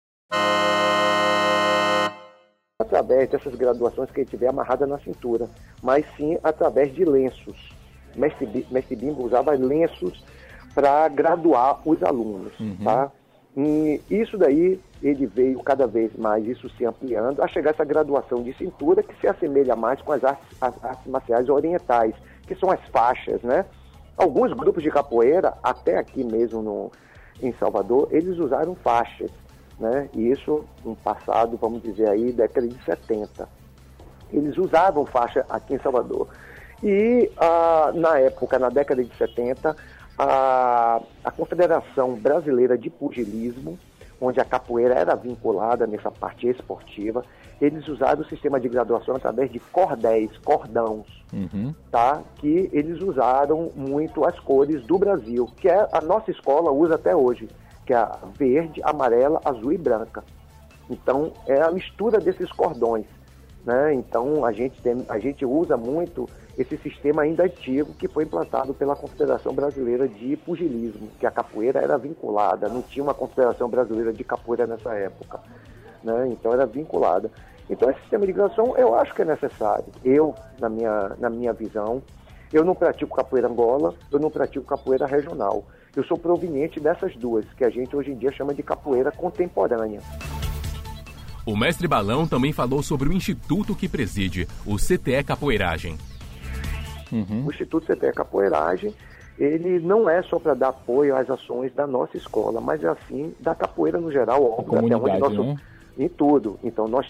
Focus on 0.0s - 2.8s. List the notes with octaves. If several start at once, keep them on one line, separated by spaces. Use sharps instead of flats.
G#2 F3 D#5 C6 E6 F#6